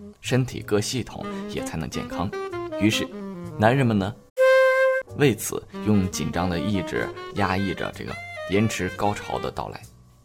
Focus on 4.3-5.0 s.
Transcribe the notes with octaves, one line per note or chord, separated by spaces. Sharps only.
C5